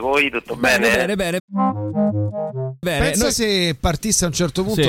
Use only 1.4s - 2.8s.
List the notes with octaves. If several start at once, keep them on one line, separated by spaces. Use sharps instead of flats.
G3 C4
G#2
D#3 G#3
G#2
D#3 G#3
C3